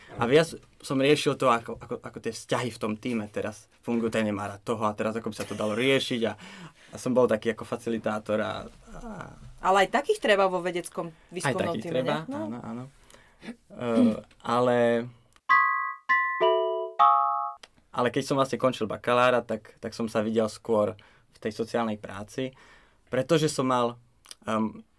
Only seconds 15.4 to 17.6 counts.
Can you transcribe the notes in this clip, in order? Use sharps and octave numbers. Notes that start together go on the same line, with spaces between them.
C6 C#6 D#6 G#6 B6
C6 A6 B6
F#4 A4 E5 B5 F#7
F5 G#5 C#6 D#6 E6